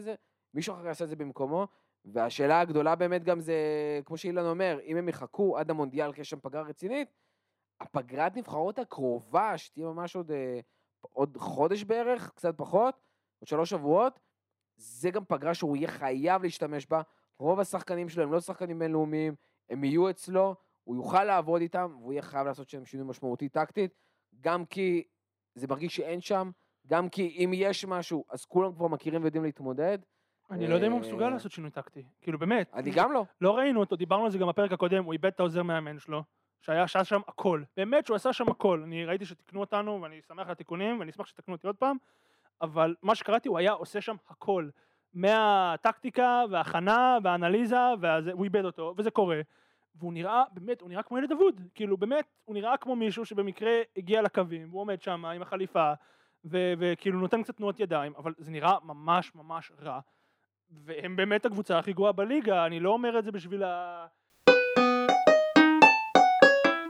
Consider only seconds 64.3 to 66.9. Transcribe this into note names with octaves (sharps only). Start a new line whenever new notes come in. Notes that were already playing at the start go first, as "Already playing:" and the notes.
B4
B3
F#5
D#5
D#4
A5
F#5
C#5
E4